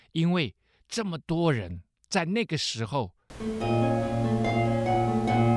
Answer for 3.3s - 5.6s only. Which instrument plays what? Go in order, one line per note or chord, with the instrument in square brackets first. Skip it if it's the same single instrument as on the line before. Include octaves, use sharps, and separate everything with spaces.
[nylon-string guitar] A3
A#2 D#5
C#4
A#2
A3
A#2 F5
C#4
A#2 F#5
A3
A#2 F#5